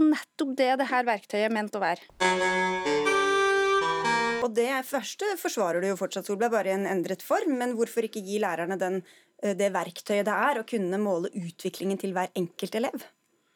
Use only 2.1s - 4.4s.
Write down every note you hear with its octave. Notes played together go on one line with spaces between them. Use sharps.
F#3
F#3
D3
G4
E3
A#3